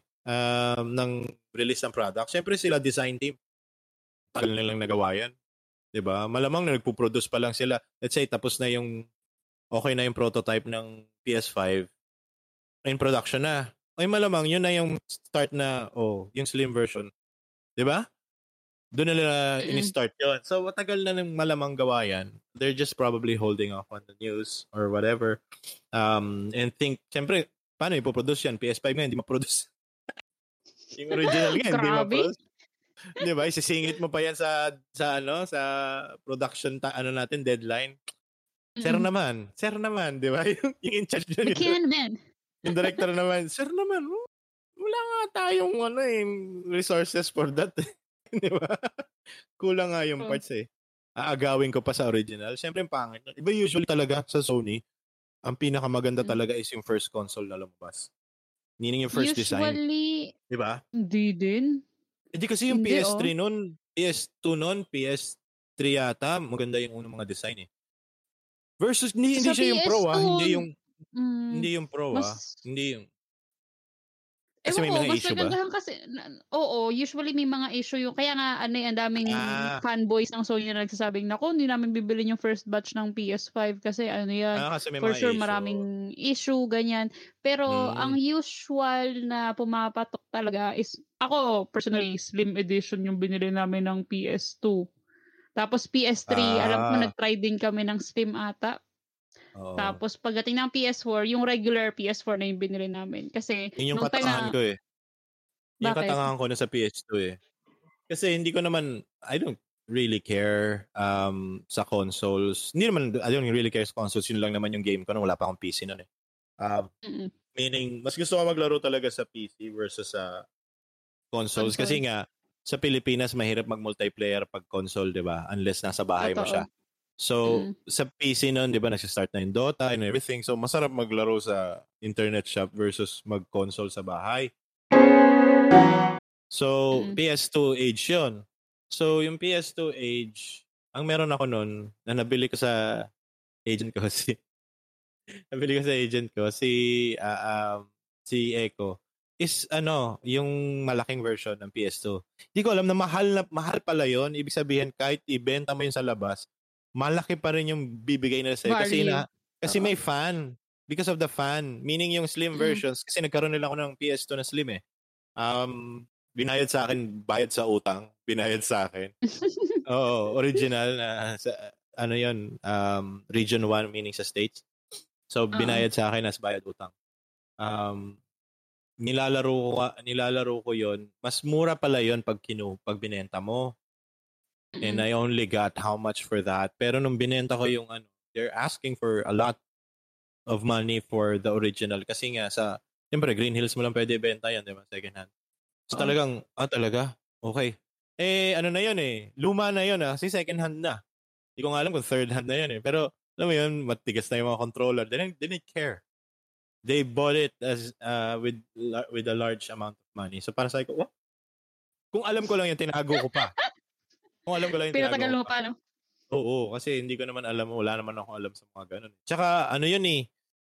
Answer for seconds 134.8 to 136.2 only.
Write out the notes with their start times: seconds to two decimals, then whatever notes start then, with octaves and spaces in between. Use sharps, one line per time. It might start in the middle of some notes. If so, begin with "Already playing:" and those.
134.92 B3 C#4 G#4 C5 C#5
135.71 E3 F#3 F#4 F#5